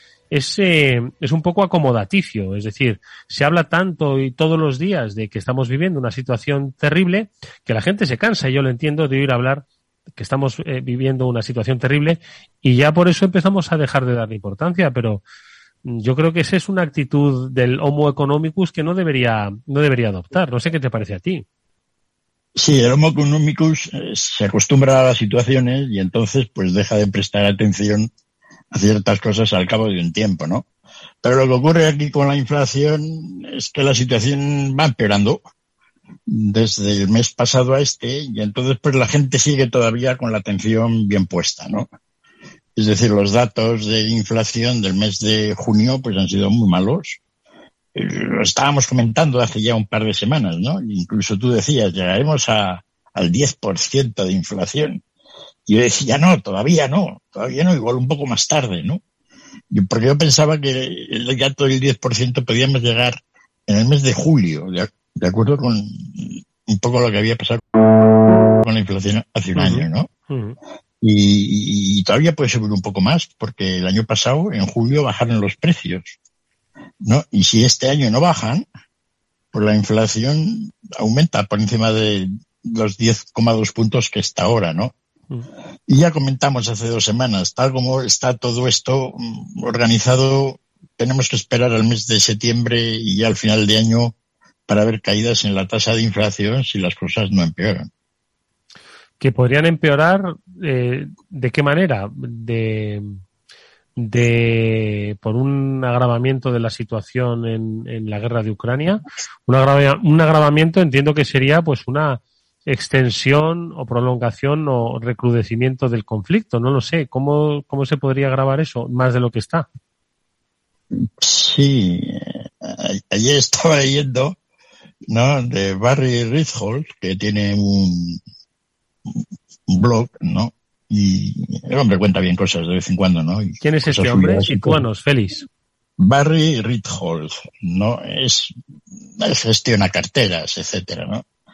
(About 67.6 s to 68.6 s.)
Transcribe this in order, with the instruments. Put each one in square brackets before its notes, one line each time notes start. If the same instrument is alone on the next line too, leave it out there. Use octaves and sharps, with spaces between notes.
[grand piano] A2
A2
F#3